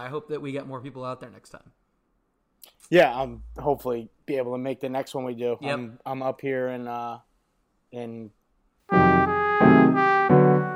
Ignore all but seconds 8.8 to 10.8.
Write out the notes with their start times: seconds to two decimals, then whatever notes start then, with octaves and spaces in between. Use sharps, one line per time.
8.91 F2 C3 D#3 F#3 G4
9.26 G#4
9.60 C3 D#3 F#3 A3 C4
9.95 G4
10.29 D3 F#3 B3 F#4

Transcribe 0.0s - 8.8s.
I hope that we get more people out there next time. Yeah, I'm hopefully be able to make the next one we do. Yep. I'm I'm up here in uh in